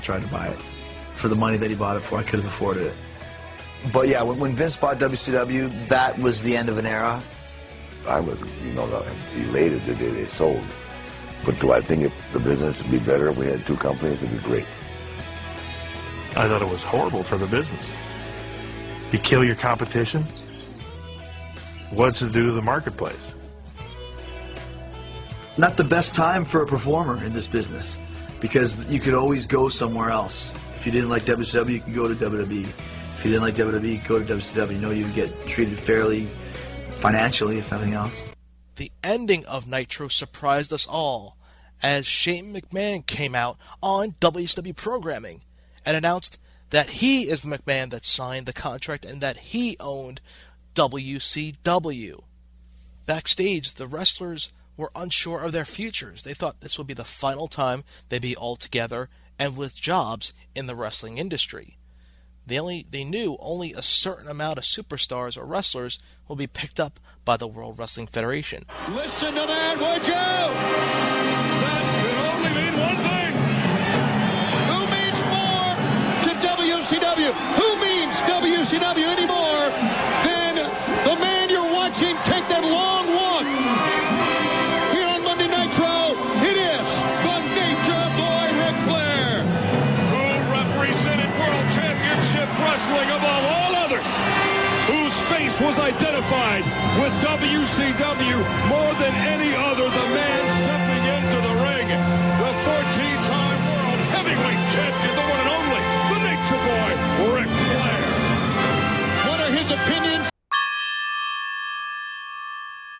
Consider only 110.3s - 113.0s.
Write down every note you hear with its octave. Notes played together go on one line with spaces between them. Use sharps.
C#6 D6 G#6 A6 G7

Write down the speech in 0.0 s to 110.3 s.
tried to buy it for the money that he bought it for. I could have afforded it. But yeah, when, when Vince bought WCW, that was the end of an era. I was, you know, elated the day they sold. But do I think if the business would be better if we had two companies? It'd be great. I thought it was horrible for the business. You kill your competition. What's it do to the marketplace? Not the best time for a performer in this business because you could always go somewhere else. If you didn't like WCW, you could go to WWE. If you didn't like WWE, go to WCW. You know you get treated fairly financially, if nothing else. The ending of Nitro surprised us all as Shane McMahon came out on WCW programming and announced that he is the McMahon that signed the contract and that he owned WCW. Backstage, the wrestlers were unsure of their futures. They thought this would be the final time they'd be all together and with jobs in the wrestling industry. They only they knew only a certain amount of superstars or wrestlers will be picked up by the World Wrestling Federation. Listen to that, would you? That can only mean one thing. Who means more to WCW? Who means WCW anymore was identified with WCW more than any other. The man stepping into the ring. The 14-time World Heavyweight Champion, the one and only, the Nature Boy, Ric Flair. What are his opinions